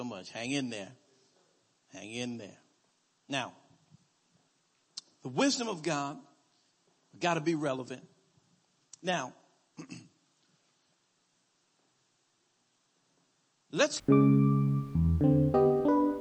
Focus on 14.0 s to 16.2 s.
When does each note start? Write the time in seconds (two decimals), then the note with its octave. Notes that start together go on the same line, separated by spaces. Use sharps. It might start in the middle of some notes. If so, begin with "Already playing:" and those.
14.08 C#3 G#3 D6
14.95 E2
15.21 D3 C4
15.54 B3 G4 D#5
15.85 D4 B4